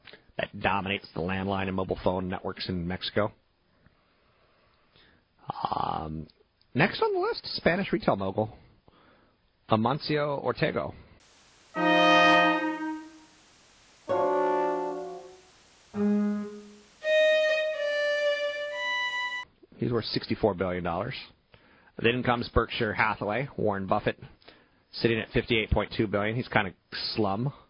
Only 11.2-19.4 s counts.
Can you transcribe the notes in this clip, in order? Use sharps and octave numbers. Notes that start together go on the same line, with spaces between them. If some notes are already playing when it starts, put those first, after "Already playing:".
F3 D#4 D#5
F3 D4 F4 F#4 C#5
G#3
D#5
D5
B5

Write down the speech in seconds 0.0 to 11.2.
that dominates the landline and mobile phone networks in Mexico. Um, next on the list, Spanish retail mogul Amancio Ortega.